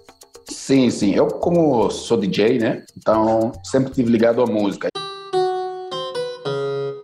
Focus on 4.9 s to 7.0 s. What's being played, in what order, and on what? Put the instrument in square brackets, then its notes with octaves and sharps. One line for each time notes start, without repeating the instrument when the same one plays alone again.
[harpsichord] G4
F#4
C4
B4
C#3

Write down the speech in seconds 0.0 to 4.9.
Sim, sim. Eu, como sou DJ, né? Então, sempre tive ligado à música.